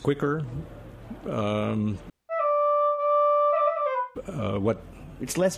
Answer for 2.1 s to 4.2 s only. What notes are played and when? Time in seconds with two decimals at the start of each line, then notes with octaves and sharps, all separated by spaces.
2.30 E5
2.40 D5
2.99 D5
3.53 E5
3.57 D5
3.67 E5
3.77 D5
3.86 C5
3.95 B4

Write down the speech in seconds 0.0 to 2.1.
quicker. Um,